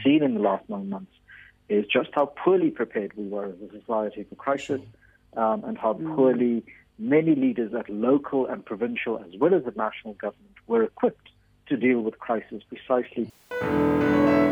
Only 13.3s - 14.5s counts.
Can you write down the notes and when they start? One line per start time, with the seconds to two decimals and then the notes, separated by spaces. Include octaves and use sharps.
13.51 B4
13.61 E1 E2 D3 A4
14.01 E1 E2 D3 B4
14.13 C#5
14.27 E5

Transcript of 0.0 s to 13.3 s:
seen in the last nine months is just how poorly prepared we were as a society for crisis um, and how mm. poorly many leaders at local and provincial as well as the national government were equipped to deal with crisis precisely mm.